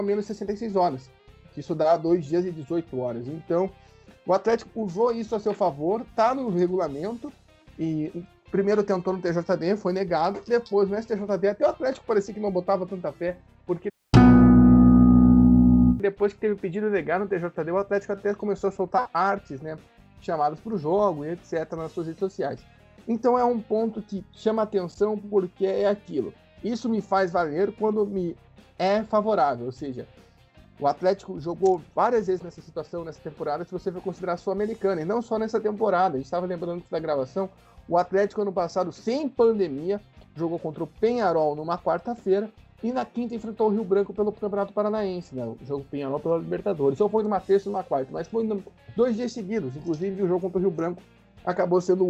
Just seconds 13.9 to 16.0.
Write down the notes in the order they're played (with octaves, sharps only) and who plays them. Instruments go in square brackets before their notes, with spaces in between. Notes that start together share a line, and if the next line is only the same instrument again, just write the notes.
[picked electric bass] B1 A#2 B3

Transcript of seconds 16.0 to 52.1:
depois que teve pedido negar no TJD, o Atlético até começou a soltar artes, né? Chamadas para o jogo e etc. nas suas redes sociais. Então é um ponto que chama atenção porque é aquilo. Isso me faz valer quando me é favorável, ou seja, O Atlético jogou várias vezes nessa situação, nessa temporada, se você for considerar a Sul-Americana, e não só nessa temporada. A gente estava lembrando antes da gravação, o Atlético ano passado, sem pandemia, jogou contra o Penharol numa quarta-feira e na quinta enfrentou o Rio Branco pelo Campeonato Paranaense, né? O jogo Penharol pela Libertadores. Só foi numa terça e numa quarta, mas foi dois dias seguidos. Inclusive, o jogo contra o Rio Branco acabou sendo o